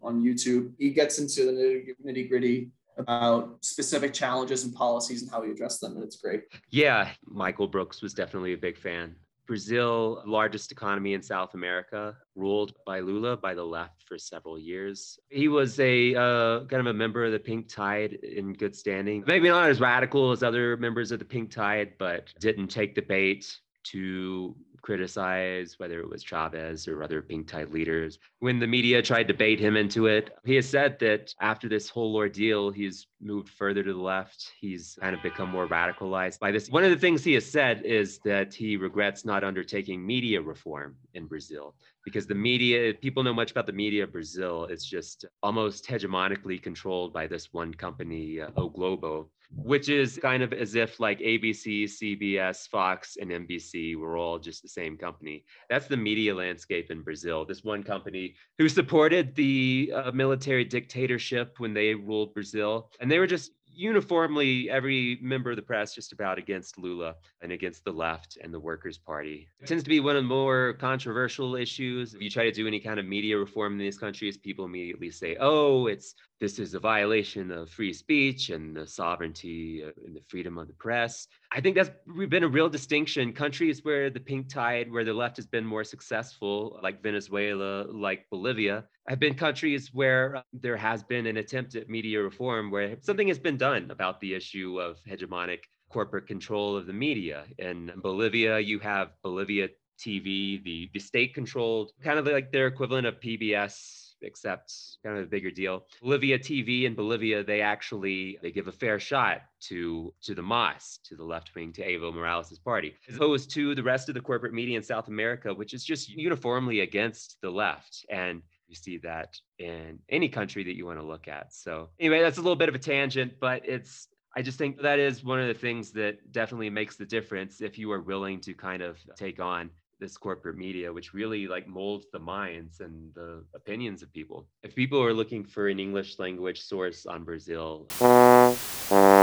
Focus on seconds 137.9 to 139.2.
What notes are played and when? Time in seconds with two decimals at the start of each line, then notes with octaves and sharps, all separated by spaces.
138.01 B2
138.91 G2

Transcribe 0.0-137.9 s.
on YouTube. He gets into the nitty gritty about specific challenges and policies and how he addressed them, and it's great. Yeah, Michael Brooks was definitely a big fan. Brazil, largest economy in South America, ruled by Lula by the left for several years. He was a uh, kind of a member of the Pink Tide in good standing. Maybe not as radical as other members of the Pink Tide, but didn't take the bait to criticize whether it was Chavez or other pink tide leaders. When the media tried to bait him into it, he has said that after this whole ordeal, he's moved further to the left. He's kind of become more radicalized by this. One of the things he has said is that he regrets not undertaking media reform in Brazil because the media, people know much about the media of Brazil. It's just almost hegemonically controlled by this one company, uh, O Globo, which is kind of as if like ABC, CBS, Fox, and NBC were all just the same company. That's the media landscape in Brazil. This one company who supported the uh, military dictatorship when they ruled Brazil. And they were just uniformly every member of the press just about against Lula and against the left and the Workers' Party. It tends to be one of the more controversial issues. If you try to do any kind of media reform in these countries, people immediately say, "Oh, it's this is a violation of free speech and the sovereignty uh, and the freedom of the press." I think that's been a real distinction. Countries where the pink tide, where the left has been more successful, like Venezuela, like Bolivia, have been countries where there has been an attempt at media reform where something has been done about the issue of hegemonic corporate control of the media. In Bolivia, you have Bolivia TV, the, the state controlled, kind of like their equivalent of PBS except kind of a bigger deal. Bolivia TV in Bolivia, they actually they give a fair shot to to the MAS, to the left wing, to Evo Morales' party, as opposed to the rest of the corporate media in South America, which is just uniformly against the left. And you see that in any country that you want to look at. So anyway, that's a little bit of a tangent, but it's I just think that is one of the things that definitely makes the difference if you are willing to kind of take on this corporate media, which really like molds the minds and the opinions of people. If people are looking for an English language source on Brazil,